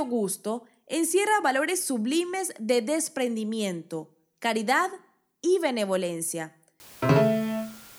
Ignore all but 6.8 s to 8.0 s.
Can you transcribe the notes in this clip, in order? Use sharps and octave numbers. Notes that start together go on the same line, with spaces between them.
C3
C#3
A3